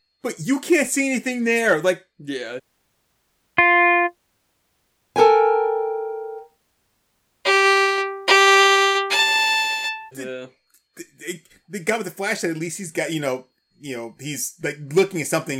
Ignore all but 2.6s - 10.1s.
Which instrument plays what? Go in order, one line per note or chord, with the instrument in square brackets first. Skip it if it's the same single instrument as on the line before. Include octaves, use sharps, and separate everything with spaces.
[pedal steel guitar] F4
[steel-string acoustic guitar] A4 A#4 G5 G#5
[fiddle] G4
G4
A5